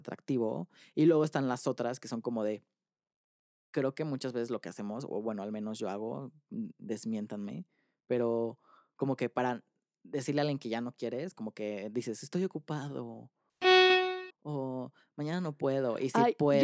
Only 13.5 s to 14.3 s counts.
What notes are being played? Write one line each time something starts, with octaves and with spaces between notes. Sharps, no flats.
F#4